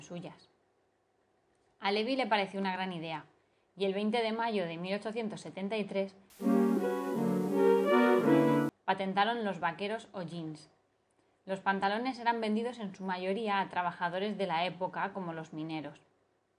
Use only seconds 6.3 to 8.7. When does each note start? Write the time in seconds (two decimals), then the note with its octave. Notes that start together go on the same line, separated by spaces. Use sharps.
6.43 G3 A#3 C#4 G4
6.79 C#4 F#4 B4
7.15 D3 F#3 A#3
7.51 G3 C#4 G4 A#4
7.86 B3 F#4 A#4 D5
8.23 D3 A#3 C#4 E4 B4